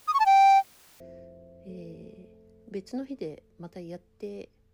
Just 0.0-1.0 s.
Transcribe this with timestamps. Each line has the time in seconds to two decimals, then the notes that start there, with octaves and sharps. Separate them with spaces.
0.08 D#6
0.14 C#6
0.20 A5
0.26 G5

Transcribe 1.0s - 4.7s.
えー、別の日でまたやって